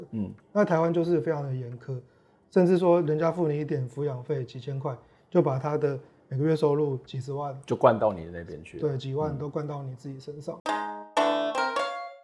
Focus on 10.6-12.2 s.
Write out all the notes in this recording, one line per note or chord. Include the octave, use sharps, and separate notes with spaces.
G#3 D#4
D3 E3 A3 D4
C4 A#4
C#5 F5